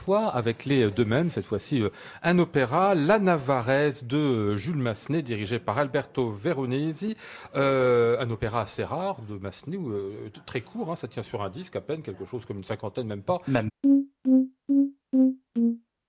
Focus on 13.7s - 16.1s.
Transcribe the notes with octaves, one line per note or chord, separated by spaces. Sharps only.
C#4
C4
C#4
C4
A#3